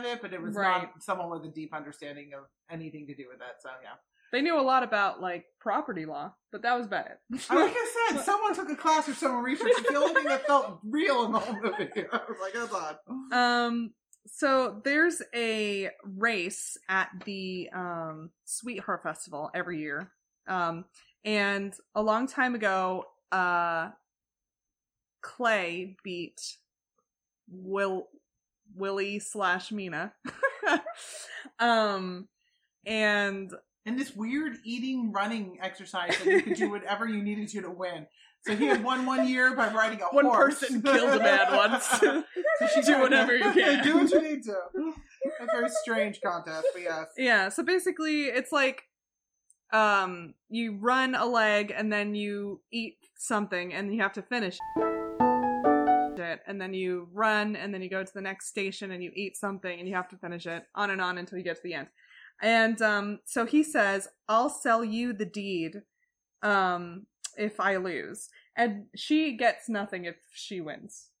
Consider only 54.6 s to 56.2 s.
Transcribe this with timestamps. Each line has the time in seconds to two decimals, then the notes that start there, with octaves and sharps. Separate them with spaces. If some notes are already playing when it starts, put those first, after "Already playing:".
Already playing: A5
54.76 E4 A4 E5
55.20 B3 A5
55.43 G#5
55.64 D4 A4 D5 F#5
55.87 F#5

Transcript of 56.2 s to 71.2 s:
it and then you run and then you go to the next station and you eat something and you have to finish it on and on until you get to the end. And um so he says, "I'll sell you the deed um if I lose." And she gets nothing if she wins.